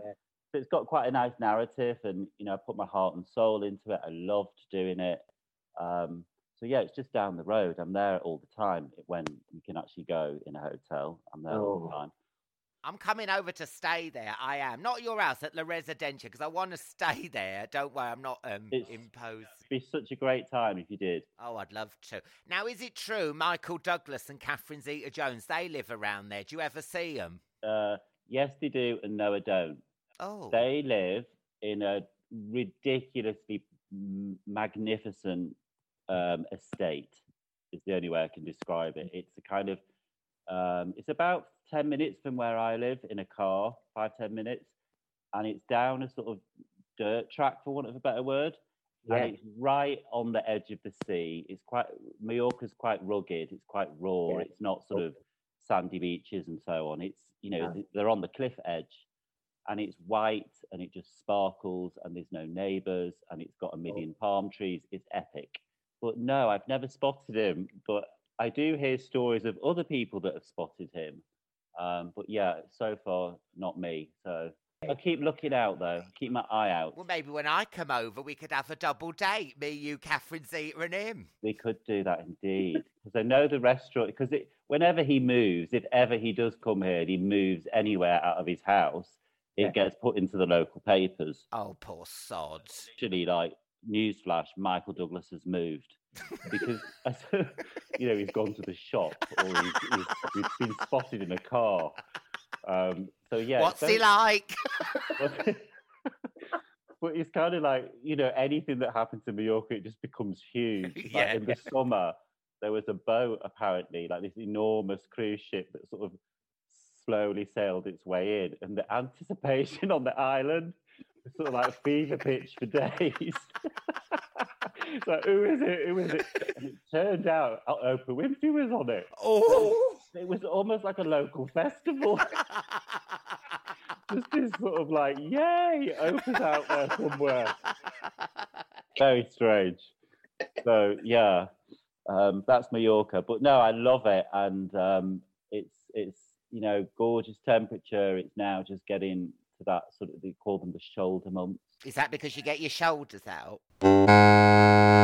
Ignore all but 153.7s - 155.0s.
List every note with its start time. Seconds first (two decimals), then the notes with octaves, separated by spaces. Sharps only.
153.83 G2
154.07 G#2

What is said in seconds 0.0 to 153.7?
Yeah. So it's got quite a nice narrative, and you know I put my heart and soul into it. I loved doing it. Um, so yeah, it's just down the road. I'm there all the time when you can actually go in a hotel. I'm there oh. all the oh. time. I'm coming over to stay there. I am not your house at La Residencia because I want to stay there. Don't worry, I'm not um, imposed. It'd be such a great time if you did. Oh, I'd love to. Now, is it true Michael Douglas and Catherine Zeta-Jones they live around there? Do you ever see them? Uh, yes, they do, and no, I don't. Oh, they live in a ridiculously magnificent um, estate. Is the only way I can describe it. It's a kind of um, it's about 10 minutes from where I live in a car, five ten minutes. And it's down a sort of dirt track, for want of a better word. Yeah. And it's right on the edge of the sea. It's quite, Mallorca's quite rugged. It's quite raw. Yeah. It's not sort of sandy beaches and so on. It's, you know, yeah. they're on the cliff edge and it's white and it just sparkles and there's no neighbors and it's got a million palm trees. It's epic. But no, I've never spotted him. But I do hear stories of other people that have spotted him. Um, but yeah, so far not me. So I keep looking out though. Keep my eye out. Well, maybe when I come over, we could have a double date. Me, you, Catherine Zeta, and him. We could do that indeed. Because I know the restaurant. Because whenever he moves, if ever he does come here, and he moves anywhere out of his house, it yeah. gets put into the local papers. Oh, poor sods. Actually, like newsflash: Michael Douglas has moved because you know he's gone to the shop or he's, he's, he's been spotted in a car. Um, so yeah, what's he like? but it's kind of like you know anything that happens in Mallorca, it just becomes huge. Like yeah. in the summer, there was a boat apparently, like this enormous cruise ship that sort of slowly sailed its way in, and the anticipation on the island sort of like fever pitch for days. so who is it? Who is it? And it turned out Oprah Winfrey was on it. Oh, it was almost like a local festival. Just this sort of like, yay, Oprah's out there somewhere. Very strange. So yeah, um, that's Mallorca. But no, I love it, and um, it's it's you know gorgeous temperature. It's now just getting that sort of they call them the shoulder months. Is that because you get your shoulders out?